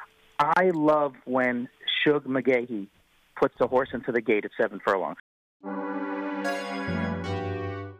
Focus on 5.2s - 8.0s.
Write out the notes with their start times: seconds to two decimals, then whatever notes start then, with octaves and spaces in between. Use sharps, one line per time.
5.63 G3 C#4 D4 B4
6.44 C#5 F5 G#6
6.87 F#2 F3 A3 A#3
7.24 G2 F#4 G4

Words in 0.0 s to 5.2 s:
I love when Shug McGaughey puts the horse into the gate at seven furlongs.